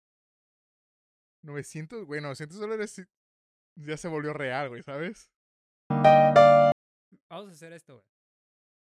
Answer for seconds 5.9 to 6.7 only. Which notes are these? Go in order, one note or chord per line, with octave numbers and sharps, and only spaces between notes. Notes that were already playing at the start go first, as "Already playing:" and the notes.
Already playing: D3 G3 A#3 D#4
D#5 G5
D5 F5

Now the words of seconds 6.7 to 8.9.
Vamos a hacer esto, güey.